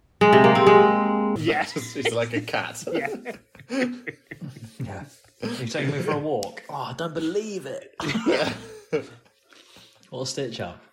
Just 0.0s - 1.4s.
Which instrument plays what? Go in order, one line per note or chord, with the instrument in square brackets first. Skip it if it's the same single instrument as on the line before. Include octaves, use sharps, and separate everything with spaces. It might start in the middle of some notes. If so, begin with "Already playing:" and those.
[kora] G#3
C3
A#3
C4
G#3